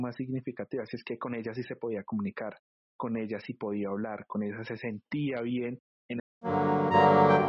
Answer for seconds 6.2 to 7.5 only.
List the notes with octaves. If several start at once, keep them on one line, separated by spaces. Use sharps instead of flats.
G2 D3 F#3 A#3
G2 D3 F#3 A#3 A#5
G5